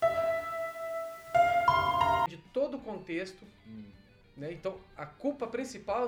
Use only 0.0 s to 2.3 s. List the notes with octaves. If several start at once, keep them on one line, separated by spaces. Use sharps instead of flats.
E5
F5
C6
A#5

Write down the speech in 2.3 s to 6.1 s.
de todo o contexto, Hum. né? Então a culpa principal